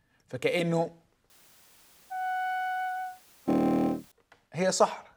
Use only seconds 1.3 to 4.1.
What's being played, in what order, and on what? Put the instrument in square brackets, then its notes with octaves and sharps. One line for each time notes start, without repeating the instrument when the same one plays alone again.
[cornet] F#5
[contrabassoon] D#1 [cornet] C4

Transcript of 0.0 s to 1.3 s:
فكأنه